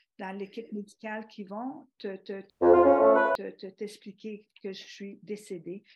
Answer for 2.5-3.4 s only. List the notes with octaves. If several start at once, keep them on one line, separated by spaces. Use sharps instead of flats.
F2
F4
C#4
A3
B4